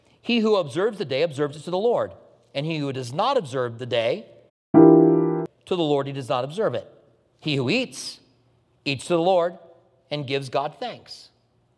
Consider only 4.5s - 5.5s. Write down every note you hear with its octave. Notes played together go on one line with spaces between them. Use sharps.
E3 D4 E4 F4 G4 A#4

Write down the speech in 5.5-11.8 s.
to the Lord he does not observe it. He who eats, eats to the Lord, and gives God thanks.